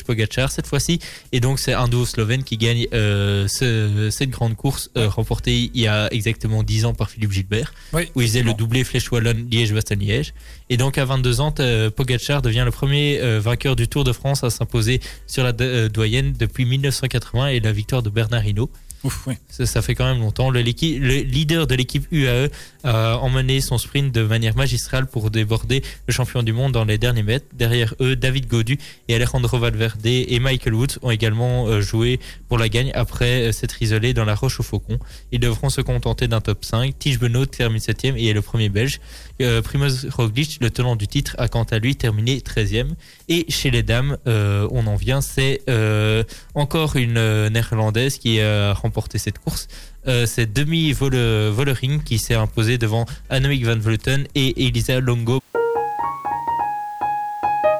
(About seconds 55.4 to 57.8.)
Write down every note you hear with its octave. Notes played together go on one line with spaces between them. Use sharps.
A#4
G#5
A#5
C#6
G#5
A#5
A#5
G#5
G#5
G#5
D#5